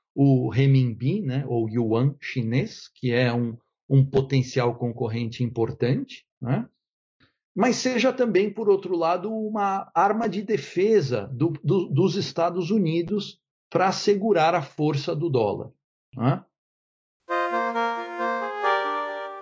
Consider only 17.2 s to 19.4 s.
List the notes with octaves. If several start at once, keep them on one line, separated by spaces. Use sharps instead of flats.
F4 C5 D#5
A#3 C5
A#3 A#4
F4
A#3 C5
G#4
G4 A#4 D5
D4
G4